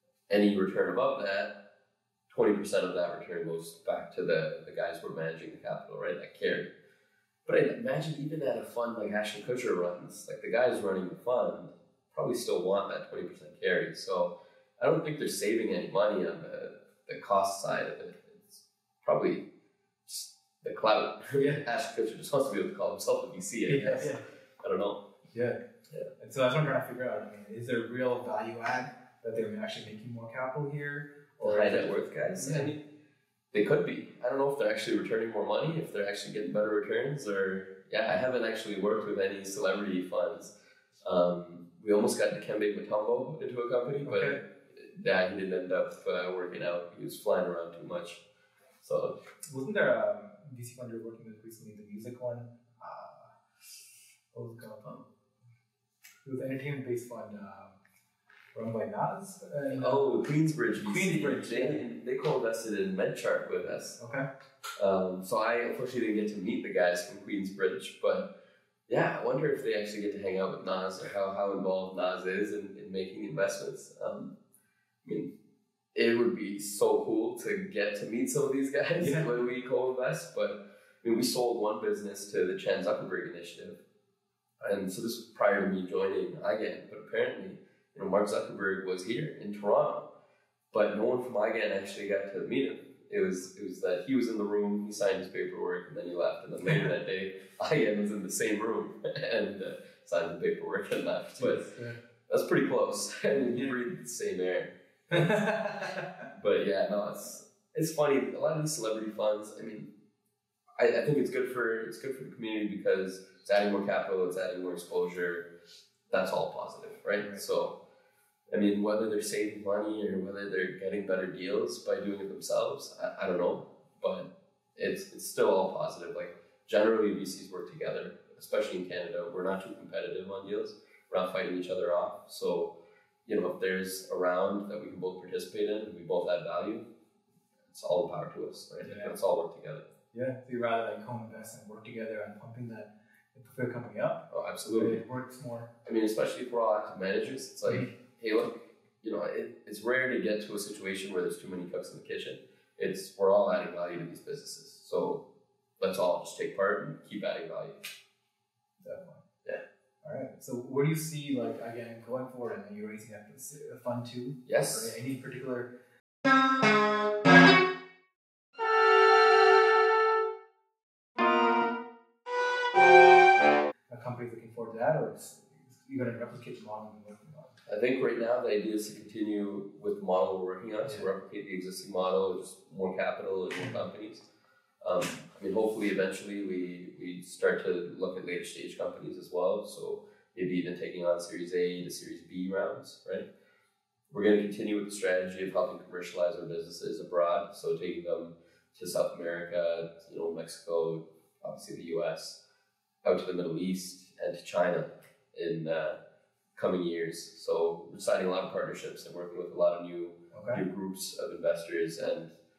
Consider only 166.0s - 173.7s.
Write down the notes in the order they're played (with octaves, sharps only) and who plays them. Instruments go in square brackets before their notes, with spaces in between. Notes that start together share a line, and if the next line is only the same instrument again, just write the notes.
[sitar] C4
G#3
E2
F#4
[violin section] G4 F#5 F6 [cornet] A4
[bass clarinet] A#3 [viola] B3 A#4 [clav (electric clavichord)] F4 D#5
[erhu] B4
[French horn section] C3 F3 F#4 [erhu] G5
[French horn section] D2